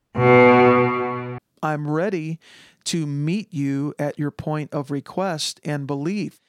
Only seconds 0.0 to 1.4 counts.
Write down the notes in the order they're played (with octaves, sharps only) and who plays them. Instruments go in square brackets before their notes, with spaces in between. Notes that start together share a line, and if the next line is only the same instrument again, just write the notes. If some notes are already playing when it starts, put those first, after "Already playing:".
[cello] B2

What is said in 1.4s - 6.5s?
I'm ready to meet you at your point of request and belief.